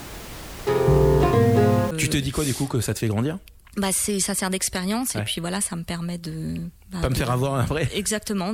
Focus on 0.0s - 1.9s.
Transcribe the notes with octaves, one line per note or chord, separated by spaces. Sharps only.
F2 C3 G#4
B1 D3
E2 C3 F4
G#2 B2 A#3
F3 G#3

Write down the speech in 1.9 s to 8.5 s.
Tu te dis quoi du coup que ça te fait grandir? Bah c'est ça sert d'expérience Ouais. et puis voilà, ça me permet de. bah, Pas me faire avoir après. Exactement.